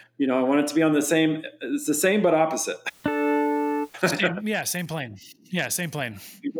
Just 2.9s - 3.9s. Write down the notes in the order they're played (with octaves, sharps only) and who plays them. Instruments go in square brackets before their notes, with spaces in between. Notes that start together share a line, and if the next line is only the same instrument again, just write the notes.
[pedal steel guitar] D4 A4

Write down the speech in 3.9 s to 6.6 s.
same, yeah same plane yeah same plane